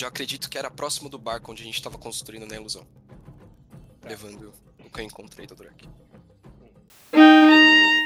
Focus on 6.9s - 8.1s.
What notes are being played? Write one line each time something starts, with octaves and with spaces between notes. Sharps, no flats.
D#4 G5
A#5